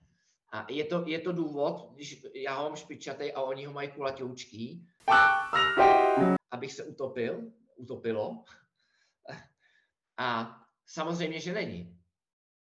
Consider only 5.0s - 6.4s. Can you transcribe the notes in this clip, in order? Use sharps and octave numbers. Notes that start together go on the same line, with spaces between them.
G5 A5 C#6 D6 E6 F#6
E6 F6 A#6 F7
E4 F#4 G4 C5 D#5 G5
C#3 F#3